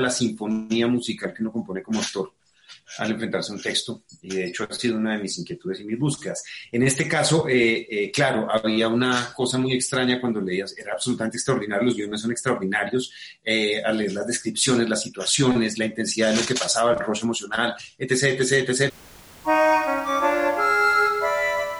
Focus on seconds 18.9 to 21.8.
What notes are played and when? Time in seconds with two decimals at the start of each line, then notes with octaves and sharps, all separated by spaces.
19.46 D#4 F#5 A#5 C#6
19.86 C#4
20.05 C#4 D6
20.20 D4 F4 C#5 A5
20.57 G#4 E6 F6
21.21 D5 E5 B5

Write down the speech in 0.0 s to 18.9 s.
la sinfonía musical que uno compone como actor. Al enfrentarse a un texto y de hecho ha sido una de mis inquietudes y mis búsquedas. En este caso, eh, eh, claro, había una cosa muy extraña cuando leías, era absolutamente extraordinario, los guiones son extraordinarios, eh, al leer las descripciones, las situaciones, la intensidad de lo que pasaba, el rostro emocional, etc., etc., etc.,